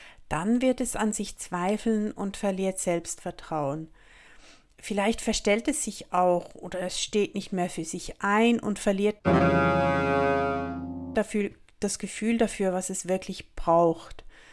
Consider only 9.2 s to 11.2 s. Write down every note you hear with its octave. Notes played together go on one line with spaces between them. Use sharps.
F2 C#3 E3 G3 C#4 F4
C3
C#3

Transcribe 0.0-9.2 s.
dann wird es an sich zweifeln und verliert Selbstvertrauen. Vielleicht verstellt es sich auch oder es steht nicht mehr für sich ein und verliert